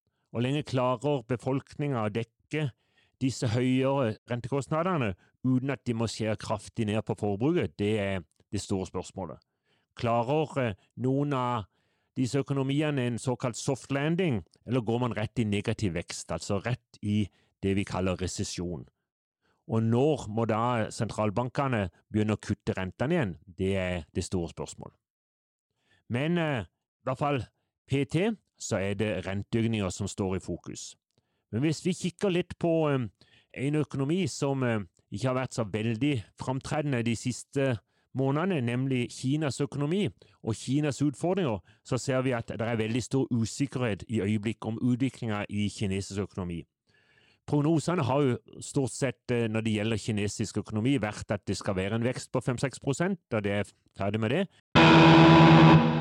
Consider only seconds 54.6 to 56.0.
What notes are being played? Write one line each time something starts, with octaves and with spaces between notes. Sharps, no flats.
D#2 E3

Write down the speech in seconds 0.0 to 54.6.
Hvor lenge klarer befolkninga å dekke disse høyere rentekostnadene uten at de må skjære kraftig ned på forbruket? Det er det store spørsmålet. Klarer uh, noen av disse økonomiene en såkalt soft landing, eller går man rett i negativ vekst, altså rett i det vi kaller resesjon? Og når må da sentralbankene begynne å kutte rentene igjen? Det er det store spørsmålet. Men eh, i hvert fall PT så er det renteøkninger som står i fokus. Men hvis vi kikker litt på eh, en økonomi som eh, ikke har vært så veldig framtredende de siste månedene, nemlig Kinas økonomi og Kinas utfordringer, så ser vi at det er veldig stor usikkerhet i øyeblikket om utviklinga i kinesisk økonomi. Prognosene har jo stort sett når det gjelder kinesisk økonomi vært at det skal være en vekst på 5-6% og det er ferdig med det.